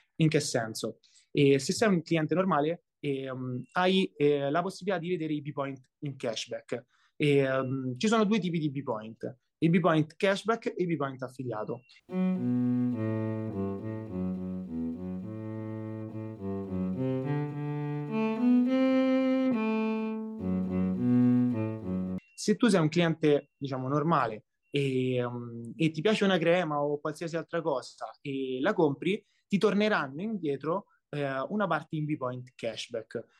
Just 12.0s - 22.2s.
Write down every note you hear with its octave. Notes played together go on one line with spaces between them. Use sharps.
F#3
B2
A2
G2
A2
F#2
F#2
E2
F#2
A2
A2
G2
F#2
C3
D3
D3
A3
B3
C4
A3
F#2
F#2
B2
A2
F#2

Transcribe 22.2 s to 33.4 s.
Se tu sei un cliente, diciamo, normale e, um, e ti piace una crema o qualsiasi altra cosa e la compri, ti torneranno indietro eh, una parte in B-point cashback.